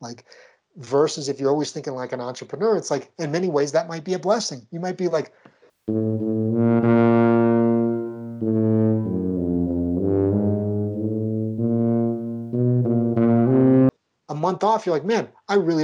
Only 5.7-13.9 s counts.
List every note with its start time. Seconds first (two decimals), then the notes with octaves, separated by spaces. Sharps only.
5.88 A2
6.20 A2
6.51 A#2
6.83 A#2
8.42 A2
9.05 F#2
9.37 F2
9.68 F2
10.00 G2
10.31 G#2
10.95 A2
11.58 A#2
12.53 B2
12.85 A#2
13.16 A#2
13.48 C3